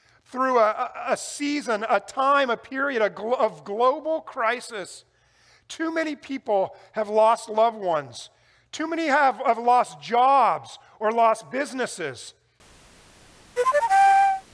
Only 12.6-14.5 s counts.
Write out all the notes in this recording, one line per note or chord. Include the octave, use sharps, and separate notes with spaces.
B4
C6
D5
A#5
G5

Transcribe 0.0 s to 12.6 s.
through a, a season, a time, a period of global crisis. Too many people have lost loved ones. Too many have, have lost jobs or lost businesses.